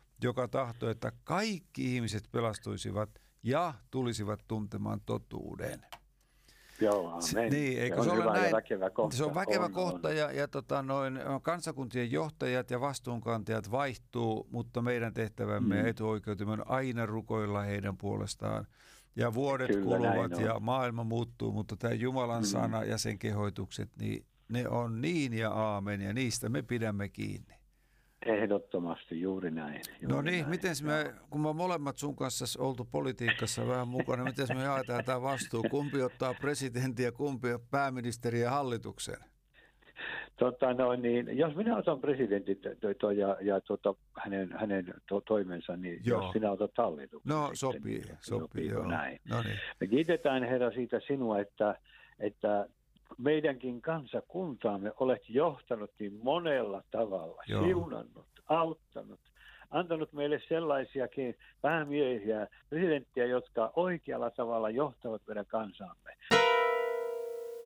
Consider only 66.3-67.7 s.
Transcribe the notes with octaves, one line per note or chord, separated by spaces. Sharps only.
A#4 B4 E5 F5 A#5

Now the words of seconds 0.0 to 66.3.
joka tahtoo, että kaikki ihmiset pelastuisivat ja tulisivat tuntemaan totuuden. Joo, amen. Niin, eikö se, se ole näin? väkevä kohta. Se on väkevä on, kohta on. ja, ja tota, noin, kansakuntien johtajat ja vastuunkantajat vaihtuu, mutta meidän tehtävämme mm. ja etuoikeutemme on aina rukoilla heidän puolestaan. Ja vuodet Kyllä, kuluvat ja maailma muuttuu, mutta tämä Jumalan mm. sana ja sen kehoitukset, niin ne on niin ja aamen ja niistä me pidämme kiinni. Ehdottomasti, juuri näin. Juuri no niin, näin. miten me, kun me molemmat sun kanssa oltu politiikassa vähän mukana, miten me jaetaan tämä vastuu? Kumpi ottaa presidentin ja kumpi pääministeri ja hallituksen? Tota, no, niin, jos minä otan presidentin to, to, ja, ja tota, hänen, hänen to, toimensa, niin joo. jos sinä otat hallituksen. No sitten, sopii, niin, sopii, sopii joo. Näin. No niin. Me kiitetään Herra siitä sinua, että, että meidänkin kansakuntaamme olet johtanut niin monella tavalla, Joo. siunannut, auttanut, antanut meille sellaisiakin päämiehiä, presidenttiä, jotka oikealla tavalla johtavat meidän kansaamme.